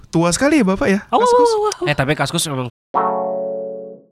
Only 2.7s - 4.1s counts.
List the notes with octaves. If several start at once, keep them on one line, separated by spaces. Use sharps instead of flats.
C#3 F#3 A3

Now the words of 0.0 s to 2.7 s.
tua sekali ya Bapak ya? Oh, Kaskus. wah, wah, wah. Eh tapi Kaskus memang